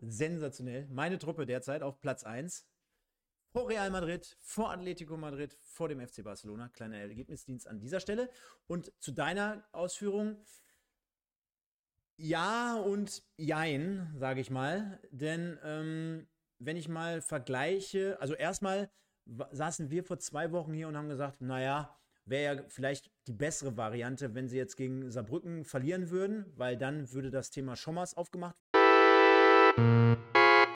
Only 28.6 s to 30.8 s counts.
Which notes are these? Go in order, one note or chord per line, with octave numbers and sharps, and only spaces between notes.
E4 G4 A4 B4
A#2
F4 G#4 C5 G#5 B5 C#6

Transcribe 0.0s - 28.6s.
Sensationell. Meine Truppe derzeit auf Platz 1. Vor Real Madrid, vor Atletico Madrid, vor dem FC Barcelona. Kleiner Ergebnisdienst an dieser Stelle. Und zu deiner Ausführung. Ja und jein, sage ich mal. Denn ähm, wenn ich mal vergleiche, also erstmal saßen wir vor zwei Wochen hier und haben gesagt, naja, wäre ja vielleicht die bessere Variante, wenn sie jetzt gegen Saarbrücken verlieren würden, weil dann würde das Thema Schommers aufgemacht